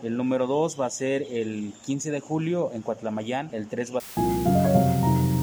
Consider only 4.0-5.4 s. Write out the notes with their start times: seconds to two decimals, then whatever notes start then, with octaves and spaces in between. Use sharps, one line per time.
4.17 C2 A#2 F3 G#5
4.45 F#2 C#3 F#3 F5
4.55 D#5
4.64 C#5
4.74 F2 C3 F#3 F5
5.03 F2 C3 D#3 F#3 A#5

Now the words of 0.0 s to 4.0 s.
El número 2 va a ser el 15 de julio en Cuatlamayán, el 3 va